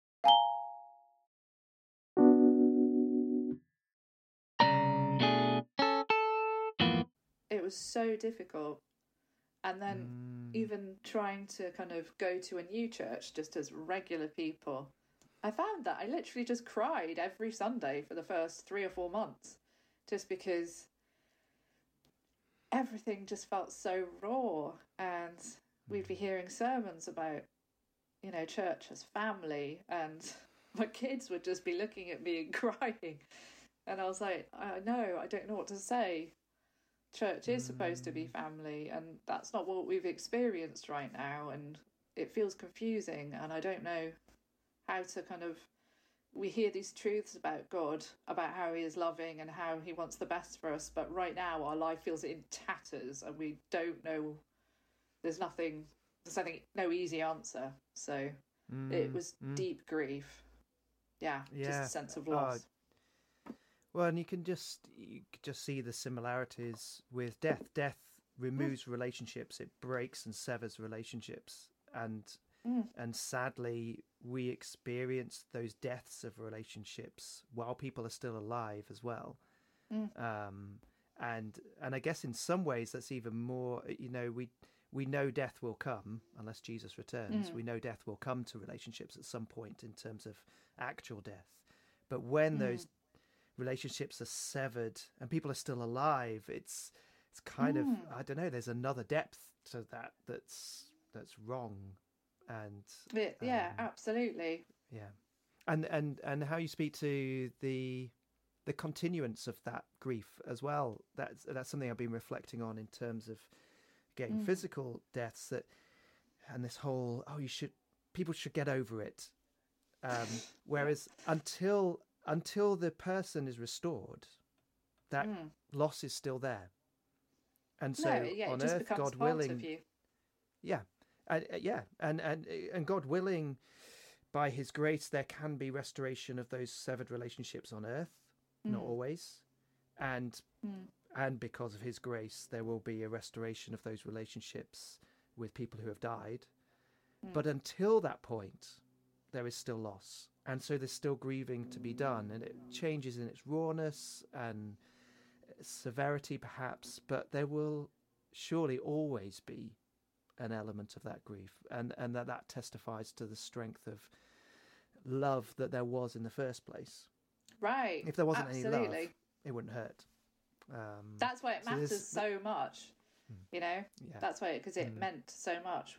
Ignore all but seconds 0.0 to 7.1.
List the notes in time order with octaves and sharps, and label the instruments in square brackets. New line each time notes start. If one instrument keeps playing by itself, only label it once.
[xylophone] F5 G#5 A#5 G7
[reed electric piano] B3 D4 F#4
[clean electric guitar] C2 C#3 F3 C4 D5 A#5
B2 A3 D4 G#4
C#4 A4
A4
F2 G#2 E3 A#3 B3 F4